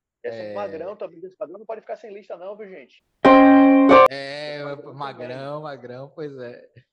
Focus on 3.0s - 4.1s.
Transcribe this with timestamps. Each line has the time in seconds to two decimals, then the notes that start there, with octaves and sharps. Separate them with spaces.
3.25 C#4 C5 D#5 G5
3.89 C5 D5 F#5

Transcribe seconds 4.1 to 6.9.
É, magrão, magrão, magrão, pois é.